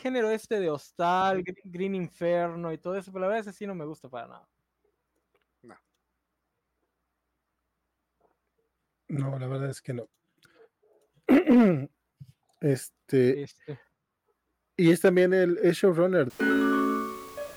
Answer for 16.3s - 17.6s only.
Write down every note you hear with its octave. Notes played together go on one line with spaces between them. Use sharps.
A3 C#4 F#4 A4 F#6
E6
D6
C#6
D5